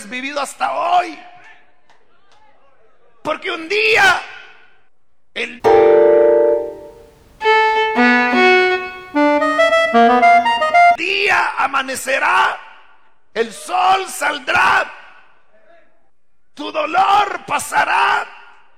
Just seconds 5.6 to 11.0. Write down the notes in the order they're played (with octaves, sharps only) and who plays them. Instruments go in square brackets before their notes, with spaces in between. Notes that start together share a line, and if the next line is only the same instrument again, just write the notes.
[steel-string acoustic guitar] D#4 F4 G4 A4 A#4 D5
[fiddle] A4
B3
F#4
[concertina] D4
D#5
E5
E5
A#3
B3
F5
A#5
D#5
F5